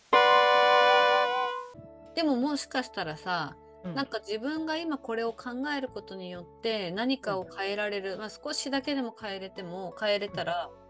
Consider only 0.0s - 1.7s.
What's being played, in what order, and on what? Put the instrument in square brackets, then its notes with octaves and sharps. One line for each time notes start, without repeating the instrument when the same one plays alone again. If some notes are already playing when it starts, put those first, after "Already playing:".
[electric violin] B4 [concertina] D5 [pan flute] F#5 [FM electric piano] C6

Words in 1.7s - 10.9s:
でももしかしたらさなんか自分が今これを考えることによって何かを変えられる、まあ、少しだけでも変えれても変えれたら